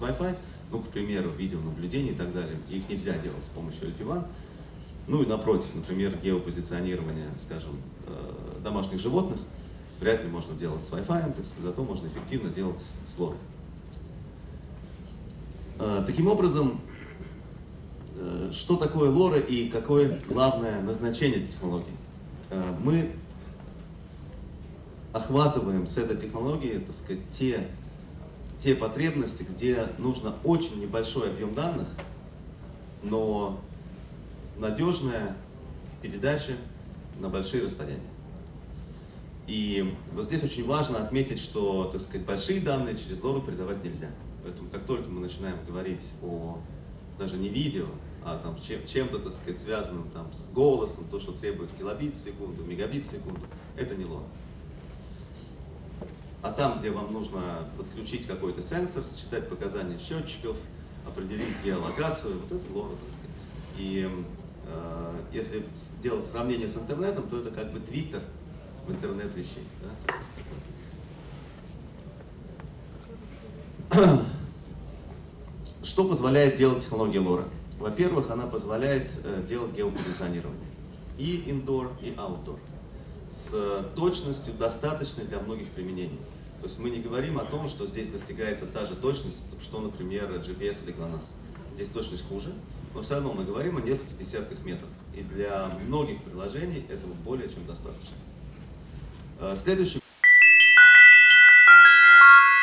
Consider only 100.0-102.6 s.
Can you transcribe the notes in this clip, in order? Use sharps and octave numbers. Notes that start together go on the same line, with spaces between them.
B6
E7
G7
F#6
B6
E7
G7
F#6
F6
G#6
C7
C#6
F6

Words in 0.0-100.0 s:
Wi-Fi, ну, к примеру, видеонаблюдение и так далее, их нельзя делать с помощью LP1. Ну и напротив, например, геопозиционирование, скажем, э, домашних животных, вряд ли можно делать с Wi-Fi, так сказать, зато можно эффективно делать с LoRa. Э, таким образом, что такое лора и какое главное назначение этой технологии. Э, мы охватываем с этой технологией, так сказать, те, те потребности, где нужно очень небольшой объем данных, но надежная передача на большие расстояния. И вот здесь очень важно отметить, что, так сказать, большие данные через лору передавать нельзя. Поэтому как только мы начинаем говорить о даже не видео, а там чем, чем-то, так сказать, связанным там с голосом, то, что требует килобит в секунду, мегабит в секунду, это не лора. А там, где вам нужно подключить какой-то сенсор, считать показания счетчиков, определить геолокацию, вот это лора, так сказать. И э, если делать сравнение с интернетом, то это как бы твиттер в интернет вещей. Да? Что позволяет делать технология лора? Во-первых, она позволяет э, делать геопозиционирование. И indoor, и outdoor. С точностью достаточной для многих применений. То есть мы не говорим о том, что здесь достигается та же точность, что, например, GPS или GLONASS. Здесь точность хуже, но все равно мы говорим о нескольких десятках метров. И для многих приложений этого более чем достаточно. Э, следующий